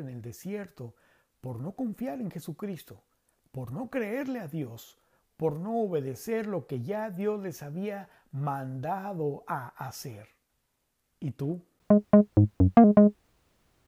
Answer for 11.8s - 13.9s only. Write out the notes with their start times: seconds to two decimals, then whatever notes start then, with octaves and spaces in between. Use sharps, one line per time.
11.90 G#3
12.13 G#3
12.37 G#2
12.60 F#2
12.77 A#3
12.84 G#3
12.97 G#3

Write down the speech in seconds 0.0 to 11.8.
en el desierto por no confiar en Jesucristo, por no creerle a Dios, por no obedecer lo que ya Dios les había mandado a hacer. ¿Y tú,